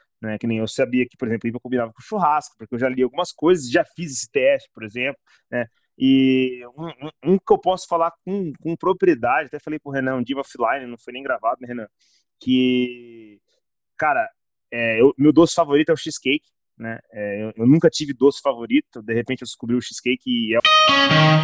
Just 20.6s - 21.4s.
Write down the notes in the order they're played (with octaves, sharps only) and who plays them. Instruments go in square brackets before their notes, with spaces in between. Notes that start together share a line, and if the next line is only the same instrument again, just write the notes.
[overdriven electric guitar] D#5
C#4
D#3